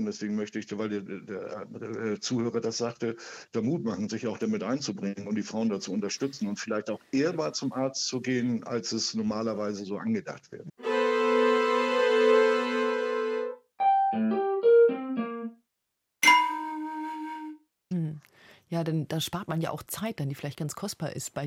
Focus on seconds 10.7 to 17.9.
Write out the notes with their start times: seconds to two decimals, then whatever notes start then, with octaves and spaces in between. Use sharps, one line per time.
10.82 B3 A4 B4 C5
13.80 G5
14.13 A2
14.31 G4
14.63 A#4
14.89 C4
15.17 A#3
16.23 D#4 B5 C7